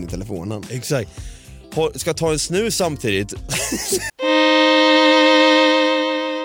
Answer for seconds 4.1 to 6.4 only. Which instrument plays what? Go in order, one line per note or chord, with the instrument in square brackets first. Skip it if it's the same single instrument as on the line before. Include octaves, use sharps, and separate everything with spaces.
[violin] D#4 C5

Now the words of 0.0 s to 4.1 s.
i telefonen. Exakt. Ska ta en snus samtidigt.